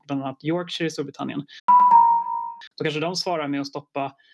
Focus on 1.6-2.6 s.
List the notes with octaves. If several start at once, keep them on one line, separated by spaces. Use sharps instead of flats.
B5
B5
A#5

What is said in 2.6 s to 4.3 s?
då kanske de svarar med att stoppa